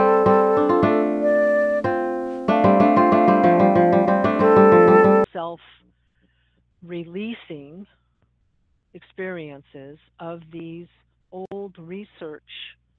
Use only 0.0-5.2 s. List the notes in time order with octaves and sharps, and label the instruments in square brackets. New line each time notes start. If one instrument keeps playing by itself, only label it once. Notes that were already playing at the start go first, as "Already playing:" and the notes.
Already playing: [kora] G3 C4 [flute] A4
[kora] G3 C4
D4
F4
A3 D4
[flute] D5
[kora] C4 F4
[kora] A3 D4 [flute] F5
[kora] G3 C4
A3 D4
C4 F4
A3 D4
G3 C4
F3 A3
G3
F3
G3
G3 C4
A3 D4
[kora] G3 C4 [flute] A4
[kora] G3
F3
G3
G3